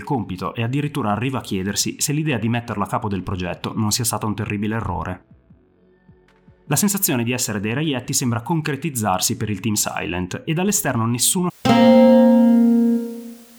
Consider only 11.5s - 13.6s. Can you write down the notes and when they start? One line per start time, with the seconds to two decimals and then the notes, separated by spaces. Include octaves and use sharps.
11.65 A#3 C4